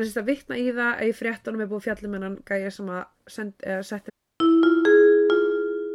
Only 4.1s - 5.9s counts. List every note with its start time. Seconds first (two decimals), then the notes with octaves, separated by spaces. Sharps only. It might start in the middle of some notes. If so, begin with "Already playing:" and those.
4.40 E4
4.63 F4
4.85 G#4
5.30 F4